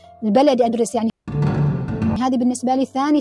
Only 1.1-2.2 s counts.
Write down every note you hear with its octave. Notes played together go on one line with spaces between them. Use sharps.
D1 D3
F#2 C#3
F2 C#3
C3
A2
F1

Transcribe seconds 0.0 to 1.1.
البلد أدرس يعني